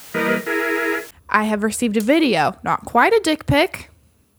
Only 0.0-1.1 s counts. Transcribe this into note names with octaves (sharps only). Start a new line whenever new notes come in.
E3 G3 A#3 A#4 B4 D#5
E4 G#4 A#4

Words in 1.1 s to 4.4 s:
I have received a video, not quite a dick pic,